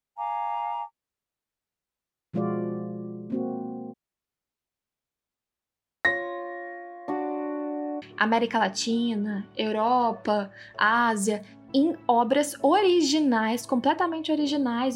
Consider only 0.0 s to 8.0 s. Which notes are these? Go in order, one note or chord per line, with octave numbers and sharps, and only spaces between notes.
F5 G#5 A#5 D6
B2 F3 G#3 F4 F#4 D5
A#3 C4 F#4
F4 C#5 A#6
D4 F#4 D5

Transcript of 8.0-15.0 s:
América Latina, Europa, Ásia, em obras originais, completamente originais,